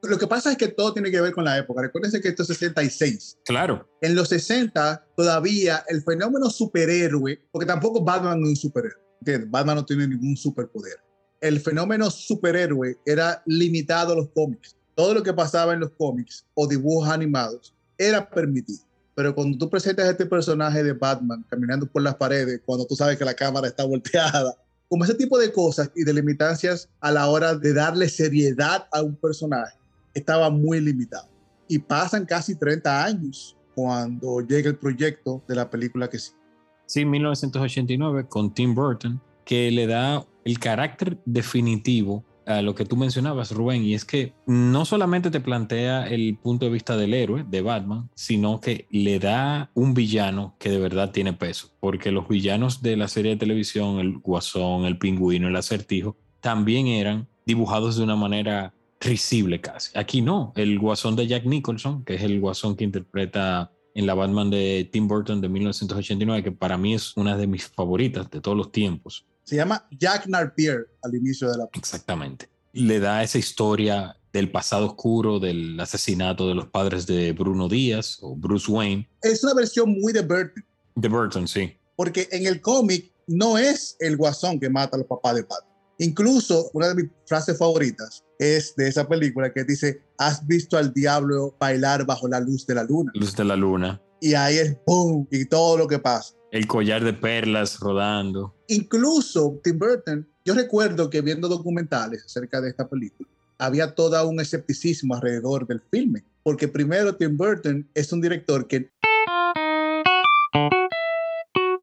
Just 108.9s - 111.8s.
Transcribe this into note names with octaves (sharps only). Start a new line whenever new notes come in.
A4
F4
D#4
F#4
D6
D3
F#4
E5
F#4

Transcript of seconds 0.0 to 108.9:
Lo que pasa es que todo tiene que ver con la época. Recuérdense que esto es 66. Claro. En los 60 todavía el fenómeno superhéroe, porque tampoco Batman es un superhéroe. Batman no tiene ningún superpoder. El fenómeno superhéroe era limitado a los cómics. Todo lo que pasaba en los cómics o dibujos animados era permitido. Pero cuando tú presentas a este personaje de Batman caminando por las paredes, cuando tú sabes que la cámara está volteada, como ese tipo de cosas y de limitancias a la hora de darle seriedad a un personaje estaba muy limitado. Y pasan casi 30 años cuando llega el proyecto de la película que sí. Sí, 1989 con Tim Burton, que le da el carácter definitivo a lo que tú mencionabas, Rubén, y es que no solamente te plantea el punto de vista del héroe, de Batman, sino que le da un villano que de verdad tiene peso, porque los villanos de la serie de televisión, el guasón, el pingüino, el acertijo, también eran dibujados de una manera risible casi. Aquí no, el guasón de Jack Nicholson, que es el guasón que interpreta en la Batman de Tim Burton de 1989, que para mí es una de mis favoritas de todos los tiempos se llama Jack Napier al inicio de la Exactamente. Le da esa historia del pasado oscuro, del asesinato de los padres de Bruno Díaz o Bruce Wayne. Es una versión muy de Burton. De Burton, sí. Porque en el cómic no es el guasón que mata a los papás de Pat. Incluso una de mis frases favoritas es de esa película que dice, has visto al diablo bailar bajo la luz de la luna. Luz de la luna. Y ahí es boom y todo lo que pasa el collar de perlas rodando. Incluso Tim Burton, yo recuerdo que viendo documentales acerca de esta película, había todo un escepticismo alrededor del filme, porque primero Tim Burton es un director que